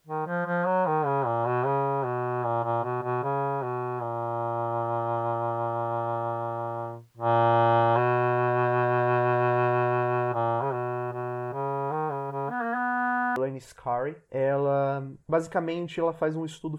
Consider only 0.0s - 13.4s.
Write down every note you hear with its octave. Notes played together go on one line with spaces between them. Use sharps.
D#3
F3
F3
F#3
D#3
C#3
A#2
B2
C#3
B2
A#2
A#2
B2
B2
C#3
B2
A#2
A#2
B2
A#2
C#3
B2
B2
C#3
D#3
C#3
C#3
B3
A#3
B3